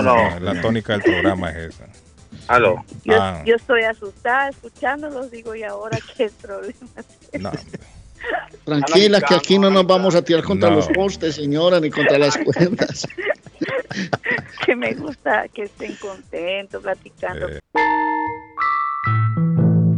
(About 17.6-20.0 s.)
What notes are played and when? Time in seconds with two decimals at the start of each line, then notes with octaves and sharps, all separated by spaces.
17.75 D#4 A#4 A5 A#5 A6 C7
18.58 C#6 D6 E6 B6
19.04 A2 E6 B6
19.37 E3
19.57 A2 C3 E3 F3 A3